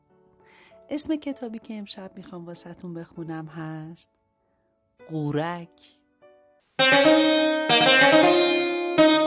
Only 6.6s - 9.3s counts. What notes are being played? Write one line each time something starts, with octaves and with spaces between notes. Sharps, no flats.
C4
C#4
D#4
A#3
A#3
C4
C#4
D#4
F4
D#4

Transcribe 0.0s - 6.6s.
اسم کتابی که امشب می‌خوام واسهتون بخونم هست قورک.